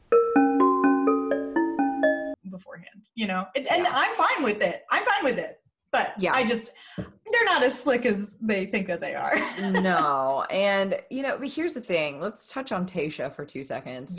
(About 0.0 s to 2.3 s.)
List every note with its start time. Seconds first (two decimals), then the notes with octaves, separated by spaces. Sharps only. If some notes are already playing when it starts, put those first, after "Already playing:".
0.12 A#4
0.36 C#4
0.60 F#4
0.84 C#4
1.07 A4
1.31 D5
1.56 E4
1.79 C#4
2.03 D#5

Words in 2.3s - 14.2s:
beforehand, you know? And, and Yeah. I'm fine with it. I'm fine with it. But Yeah. I just, they're not as slick as they think that they are. no. And you know, but here's the thing. Let's touch on Tasha for two seconds.